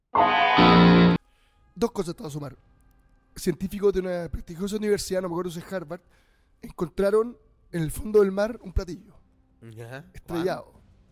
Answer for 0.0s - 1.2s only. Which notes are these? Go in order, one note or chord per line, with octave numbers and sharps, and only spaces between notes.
G#3 B3 F5 A5 C6
A#1 F2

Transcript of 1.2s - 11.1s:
Dos cosas te voy a sumar. Científicos de una prestigiosa universidad, no me acuerdo si es Harvard, encontraron en el fondo del mar un platillo ¿Ya? estrellado.